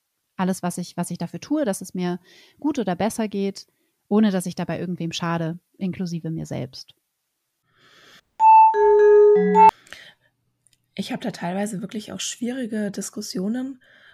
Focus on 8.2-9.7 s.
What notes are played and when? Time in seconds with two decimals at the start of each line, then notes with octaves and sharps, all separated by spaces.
8.40 A5
8.74 G#4
8.99 G#4
9.36 F#3
9.55 A5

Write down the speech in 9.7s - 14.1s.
Ich habe da teilweise wirklich auch schwierige Diskussionen,